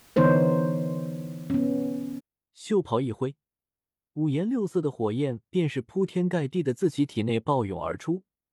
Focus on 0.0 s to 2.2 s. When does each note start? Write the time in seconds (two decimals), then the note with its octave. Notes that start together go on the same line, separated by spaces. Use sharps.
0.16 D3 E3 B3 D#4 C5 C#5
1.50 B3 C#4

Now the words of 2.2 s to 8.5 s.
袖袍一挥。五颜六色的火焰便是铺天盖地的自其体内暴涌而出，